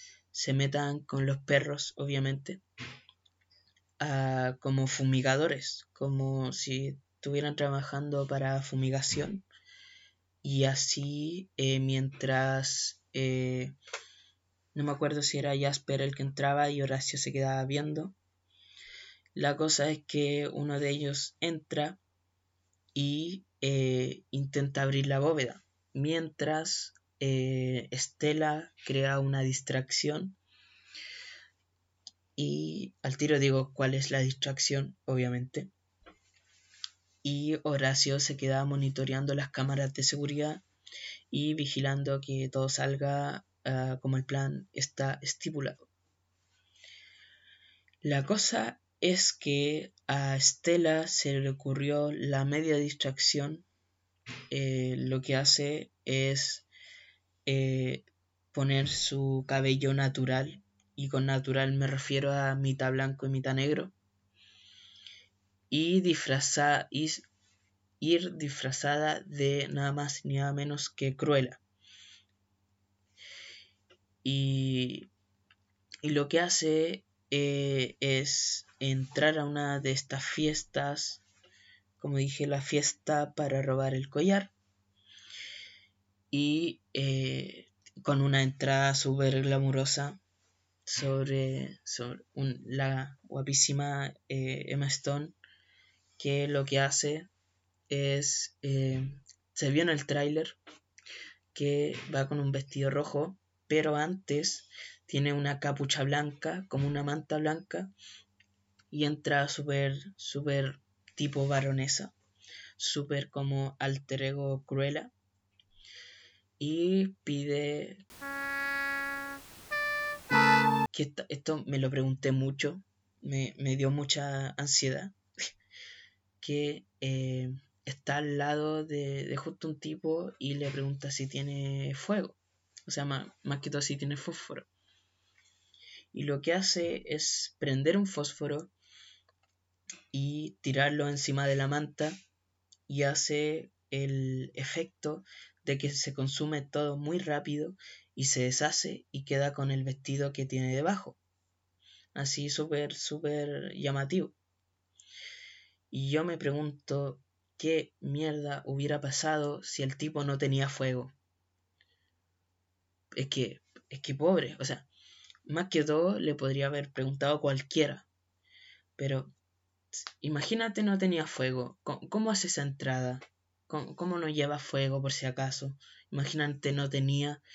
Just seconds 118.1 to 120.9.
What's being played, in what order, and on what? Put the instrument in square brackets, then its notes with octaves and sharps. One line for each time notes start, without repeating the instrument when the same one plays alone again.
[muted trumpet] C#4
D5
[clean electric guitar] C#3 A3 A#4 [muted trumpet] B4 [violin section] A5